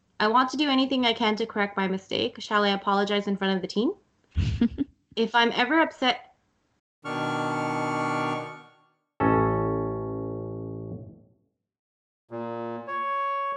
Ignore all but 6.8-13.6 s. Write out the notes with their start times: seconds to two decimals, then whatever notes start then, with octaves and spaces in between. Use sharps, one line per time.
7.05 B2 D#3 D4 C#6 F6
9.20 A1 C#4 A4
12.31 A#2
12.87 C#5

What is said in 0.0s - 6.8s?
I want to do anything I can to correct my mistake. Shall I apologize in front of the team? if I'm ever upset